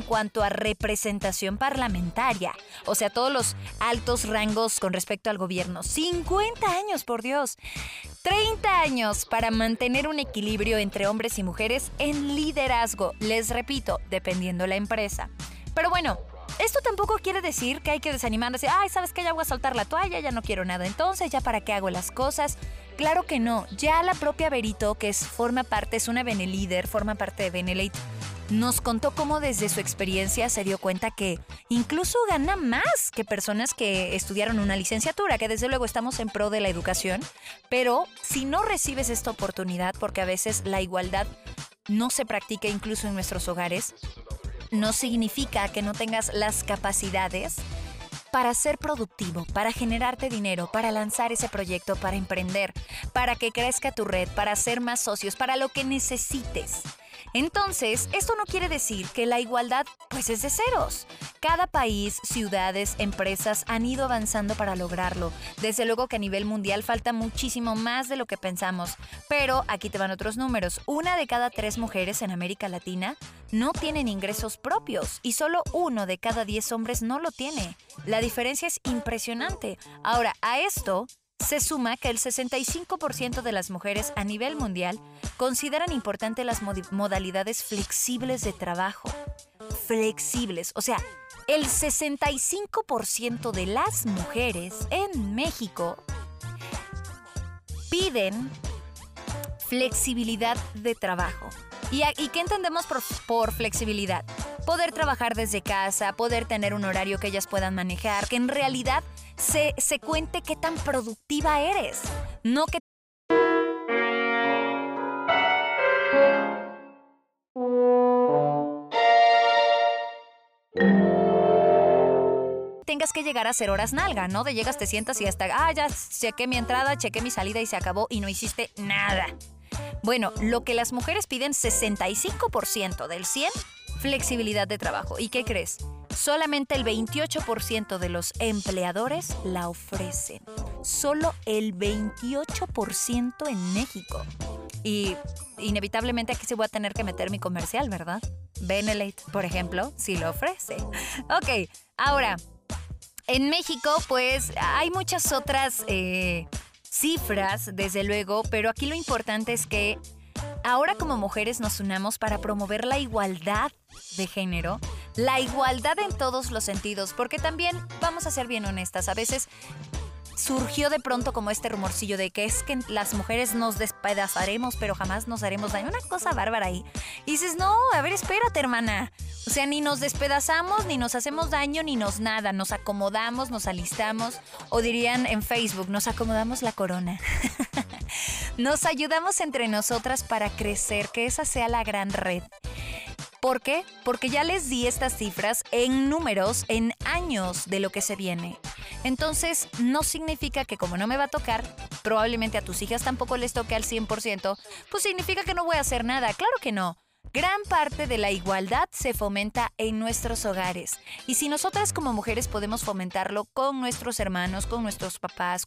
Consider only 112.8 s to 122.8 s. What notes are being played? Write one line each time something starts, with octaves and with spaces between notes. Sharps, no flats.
E4 F#4 A#4
A#3 C#4 F#4
C#3 D5
G#4 A#4 B4
A4 A#4 D5 E5 F#5
C#3 G3 C5
F3 G#3 C#4
B3
D3
A#4 D5 F5 A#5
F2 C3 G3 A4 A#4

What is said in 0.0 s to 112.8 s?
cuanto a representación parlamentaria, o sea, todos los altos rangos con respecto al gobierno. 50 años, por Dios. 30 años para mantener un equilibrio entre hombres y mujeres en liderazgo, les repito, dependiendo la empresa. Pero bueno, esto tampoco quiere decir que hay que desanimarse, ay, sabes que ya voy a soltar la toalla, ya no quiero nada, entonces ya para qué hago las cosas. Claro que no, ya la propia Berito, que es, forma parte, es una Benelíder, forma parte de Benelate, nos contó cómo desde su experiencia se dio cuenta que incluso gana más que personas que estudiaron una licenciatura, que desde luego estamos en pro de la educación, pero si no recibes esta oportunidad, porque a veces la igualdad no se practica incluso en nuestros hogares, no significa que no tengas las capacidades para ser productivo, para generarte dinero, para lanzar ese proyecto, para emprender, para que crezca tu red, para hacer más socios, para lo que necesites. Entonces, esto no quiere decir que la igualdad pues es de ceros. Cada país, ciudades, empresas han ido avanzando para lograrlo. Desde luego que a nivel mundial falta muchísimo más de lo que pensamos. Pero aquí te van otros números. Una de cada tres mujeres en América Latina no tienen ingresos propios y solo uno de cada diez hombres no lo tiene. La diferencia es impresionante. Ahora, a esto se suma que el 65% de las mujeres a nivel mundial consideran importante las modalidades flexibles de trabajo. Flexibles, o sea, el 65% de las mujeres en México piden flexibilidad de trabajo. ¿Y, qué entendemos por, por flexibilidad? Poder trabajar desde casa, poder tener un horario que ellas puedan manejar, que en realidad se, cuente qué tan productiva eres. No que